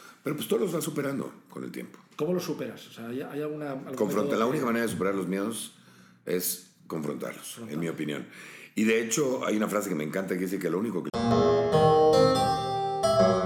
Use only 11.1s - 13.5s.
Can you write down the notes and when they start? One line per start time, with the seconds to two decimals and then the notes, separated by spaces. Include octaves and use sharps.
11.14 A#2
11.31 E2
11.72 D#3
12.13 C4
12.35 G4
13.03 E4
13.19 F#2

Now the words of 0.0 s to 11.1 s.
Pero pues todos los vas superando con el tiempo. ¿Cómo lo superas? O sea, ¿hay, alguna... algún Confronta, la única manera de superar los miedos es confrontarlos, en mi opinión. Y de hecho, hay una frase que me encanta que dice que lo único que